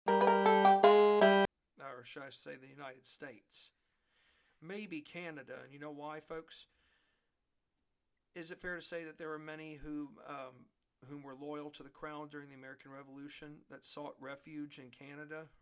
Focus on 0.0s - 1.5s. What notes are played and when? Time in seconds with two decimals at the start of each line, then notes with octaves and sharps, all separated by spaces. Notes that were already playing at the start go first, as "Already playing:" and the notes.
0.08 G3 A#4
0.21 B4
0.27 A#4
0.46 A4
0.65 G4
0.83 G#3 F4
1.21 G3 E4